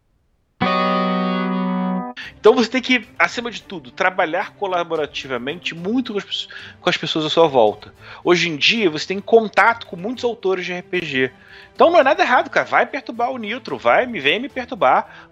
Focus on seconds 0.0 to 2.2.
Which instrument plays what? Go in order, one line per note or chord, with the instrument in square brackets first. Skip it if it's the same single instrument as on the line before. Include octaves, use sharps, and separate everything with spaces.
[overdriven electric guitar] F#3 C#5 [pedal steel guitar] B3 G4 D#5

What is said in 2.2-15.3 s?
Então você tem que, acima de tudo, trabalhar colaborativamente muito com as, com as pessoas à sua volta. Hoje em dia, você tem contato com muitos autores de RPG. Então não é nada errado, cara. Vai perturbar o Nitro, vai, me vem me perturbar.